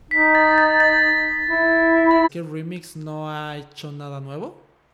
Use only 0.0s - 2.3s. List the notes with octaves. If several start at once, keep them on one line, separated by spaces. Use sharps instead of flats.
D#4 B6
A6
A6
A6
E4
A6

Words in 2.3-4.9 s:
que Remix no ha hecho nada nuevo